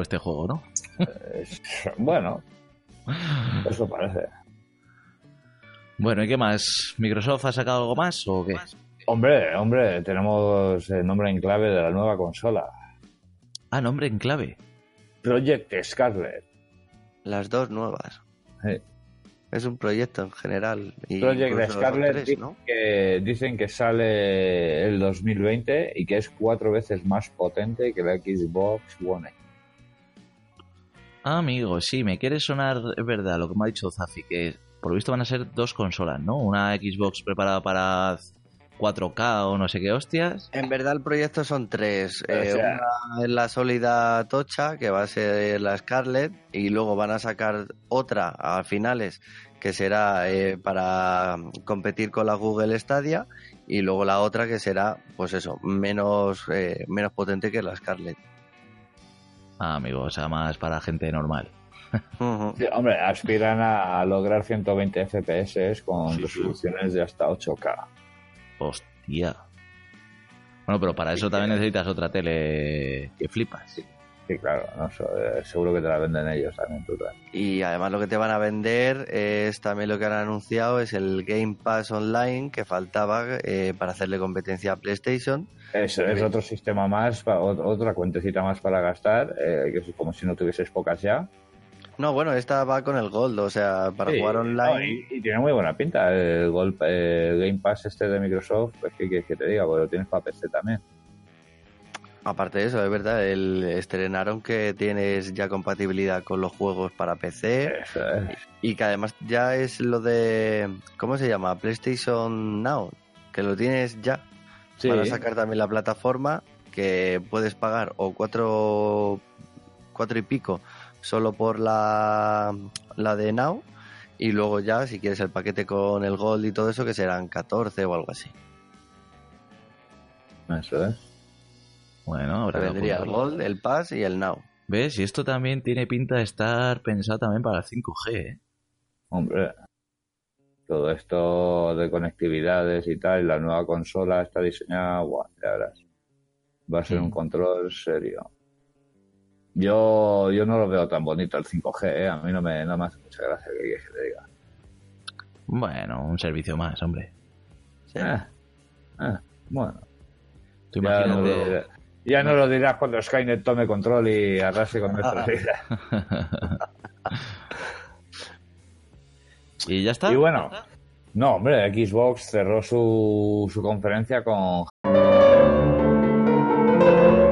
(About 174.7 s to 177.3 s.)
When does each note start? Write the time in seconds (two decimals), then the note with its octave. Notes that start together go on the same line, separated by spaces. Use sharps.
174.84 G2 C#5
174.94 D5
175.04 C#5
175.09 B3 D5
175.21 C#5
175.32 D2 C5
175.56 D3
175.79 A3
176.03 A3
176.26 D3 A#4
176.50 A3 A4
176.68 B4
176.73 F3 A#4
176.81 C5
176.86 B4
176.97 D2 C5
177.09 C#5